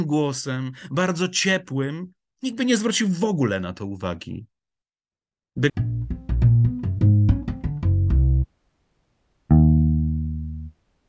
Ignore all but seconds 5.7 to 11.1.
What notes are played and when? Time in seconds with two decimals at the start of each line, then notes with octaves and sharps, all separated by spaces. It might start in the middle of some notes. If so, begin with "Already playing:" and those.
5.77 A#1
6.10 C4
6.29 A#1
6.42 A#2
6.64 B3
6.83 F#2
7.01 G#2
7.29 C#4
7.48 C4
7.64 D3
7.83 F#1
8.10 C2
9.51 D#2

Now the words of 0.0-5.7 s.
głosem, bardzo ciepłym, nikt by nie zwrócił w ogóle na to uwagi. By